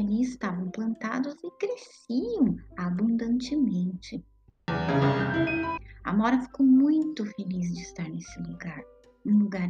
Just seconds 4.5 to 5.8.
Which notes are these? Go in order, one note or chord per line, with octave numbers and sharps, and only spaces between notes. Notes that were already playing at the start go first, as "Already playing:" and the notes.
E2
C#3
C2
G6
E4
D#7
B5